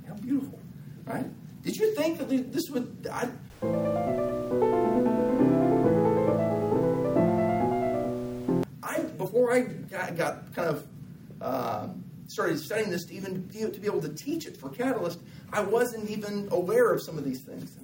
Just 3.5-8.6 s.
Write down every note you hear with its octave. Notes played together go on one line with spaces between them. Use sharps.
A2 E3 C5
D5
D5
F5
B2 E5
D5
D5
B2 B4
A4
F4
A3
B2 B3
A3
B3
C4
C3 E3 D4
E4
F4
A4
A2 E3 B4
G#4
A4
C5
A2 E3 D5
E5
G#4
G#4
C3 E3 A4
B4
B4
D5
A2 F3 E5
F5
E5
F5
B2 G#5
F5
E5
D5
B2
C3 F3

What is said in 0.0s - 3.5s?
How beautiful, right? Did you think that this would? I,